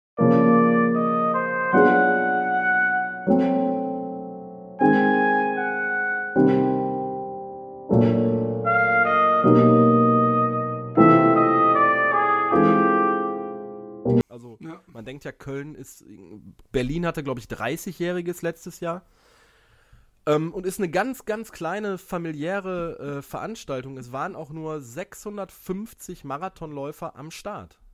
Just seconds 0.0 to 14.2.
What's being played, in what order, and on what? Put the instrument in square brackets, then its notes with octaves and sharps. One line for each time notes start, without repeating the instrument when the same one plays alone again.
[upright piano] C#3 F3 A#3 [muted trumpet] D5
[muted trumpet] D#5
C5
[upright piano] F#3 B3 D4 F4 G#4 [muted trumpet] F#5
[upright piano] F#3 A3 C4
[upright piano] D#3 G#3 C4 [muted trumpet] G#5
[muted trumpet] F#5
[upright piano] C3 D#3 G3 C4
A#2 F#3 A3 D4
[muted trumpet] F5
D#5
[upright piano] B2 F#3 A#3 D#4 G4 [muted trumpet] D#5
[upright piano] C3 E3 A3 C4 F4 [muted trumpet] E5
[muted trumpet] D#5
D5
G#4
[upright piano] E3 G#3 C4 F4 A4 [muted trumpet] G4
[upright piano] B2 G3 A#3